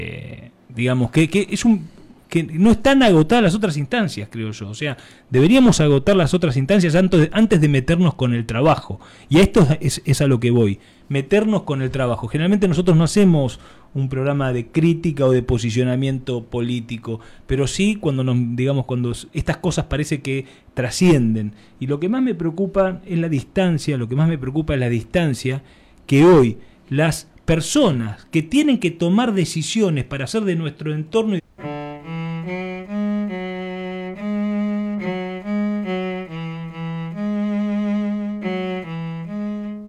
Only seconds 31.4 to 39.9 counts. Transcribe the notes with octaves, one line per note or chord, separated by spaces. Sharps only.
D3
E3
F#3
G#3
F#3
G#3
F#3
G#3
F#3
E3
E3
G#3
F#3
E3
G#3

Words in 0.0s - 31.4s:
digamos que, que es un que no están agotadas las otras instancias, creo yo. O sea, deberíamos agotar las otras instancias antes de, antes de meternos con el trabajo. Y a esto es, es, a lo que voy, meternos con el trabajo. Generalmente nosotros no hacemos un programa de crítica o de posicionamiento político, pero sí cuando nos, digamos, cuando estas cosas parece que trascienden. Y lo que más me preocupa es la distancia, lo que más me preocupa es la distancia que hoy las personas que tienen que tomar decisiones para hacer de nuestro entorno y